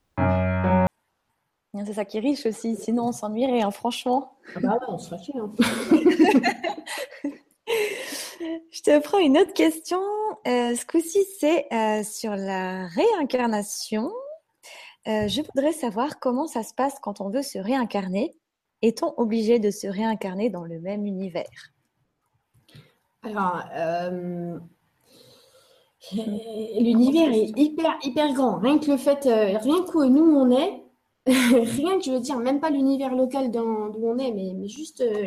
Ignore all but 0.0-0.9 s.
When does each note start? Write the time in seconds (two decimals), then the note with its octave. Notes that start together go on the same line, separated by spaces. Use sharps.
0.18 F#2
0.64 F#3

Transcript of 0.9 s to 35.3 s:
C'est ça qui est riche aussi, sinon on s'ennuierait, hein, franchement. Ah bah ouais, on se hein. Je te prends une autre question. Euh, ce coup-ci, c'est euh, sur la réincarnation. Euh, je voudrais savoir comment ça se passe quand on veut se réincarner. Est-on obligé de se réincarner dans le même univers? Alors, l'univers est hyper, hyper grand. Rien que le fait, rien qu'où nous on est, rien que je veux dire, même pas l'univers local d'où on est, mais, juste euh,